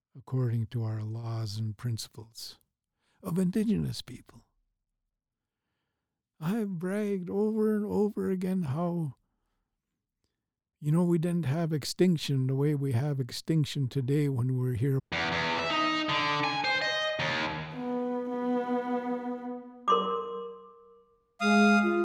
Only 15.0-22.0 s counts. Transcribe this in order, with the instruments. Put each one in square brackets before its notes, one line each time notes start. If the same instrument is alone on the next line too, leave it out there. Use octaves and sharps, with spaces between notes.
[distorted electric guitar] E2
E2
E5
D#4
D3
G#5
C5
D#5
D#2
[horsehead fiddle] B3
B3
[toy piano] A#4 C6 D6
[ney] G#3 [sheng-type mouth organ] F5 D#6
[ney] F4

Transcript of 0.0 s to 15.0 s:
according to our laws and principles of indigenous people. I've bragged over and over again how, you know, we didn't have extinction the way we have extinction today when we're here